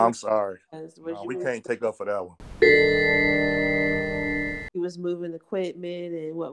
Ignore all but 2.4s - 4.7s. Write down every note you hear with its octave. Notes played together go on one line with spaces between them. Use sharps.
G2 D#3 D4 A4 A6 B6 C7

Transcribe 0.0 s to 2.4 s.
I'm sorry. No, we can't take up for that one.